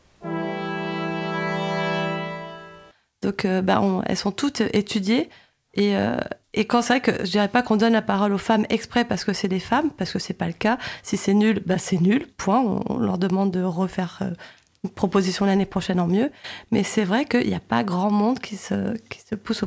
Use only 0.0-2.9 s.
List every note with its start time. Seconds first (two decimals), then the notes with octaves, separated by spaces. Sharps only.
0.24 E3 G3 A3 E4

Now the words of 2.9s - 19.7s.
Donc bah, elles sont toutes étudiées. Et Et quand c'est vrai que je dirais pas qu'on donne la parole aux femmes exprès parce que c'est des femmes, parce que c'est pas le cas. Si c'est nul, bah c'est nul. Point. On, leur demande de refaire euh, une proposition l'année prochaine en mieux. Mais c'est vrai qu'il n'y a pas grand monde qui se, qui se pousse au